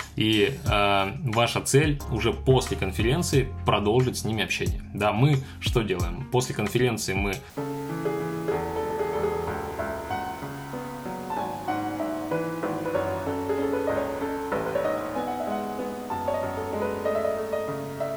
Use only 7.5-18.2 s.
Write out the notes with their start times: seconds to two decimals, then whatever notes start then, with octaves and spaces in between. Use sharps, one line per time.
7.57 C#3 A4
7.89 E3
8.05 G#4
8.20 E3
8.48 G#4
8.52 E2 A4
8.76 A4
8.83 E1
8.90 A4
8.99 G#4
9.13 E1 A4
9.23 G#4
9.47 C#2 A4
9.79 C#2 E5
10.10 C#2 F#5
10.42 C#3
10.73 B3
11.05 F#3
11.30 A5
11.37 G#1 G#5
11.68 G#2 F#5
11.99 G#2 E5
12.31 E3 B4
12.63 G#1 B4
12.85 B4
12.94 F#2 C#5
13.26 C#4 A4
13.49 G#4
13.58 C#4 A4
13.73 B4
13.87 C#2 D#5
13.97 C#5
14.21 C#4 A4
14.52 A1 B4
14.66 B4
14.75 C#5
14.85 G#2 D#5
15.15 B3 G#5
15.27 F#5
15.40 E5
15.47 G#3 F#5
15.79 B3
16.10 F#2 A5
16.28 C#5
16.34 D#5
16.42 F#2
16.57 A4
16.73 G#3
16.82 B4
17.05 A3 D#5
17.15 E5
17.24 D#5
17.37 A3
17.53 D#5
17.68 C#3
18.00 E5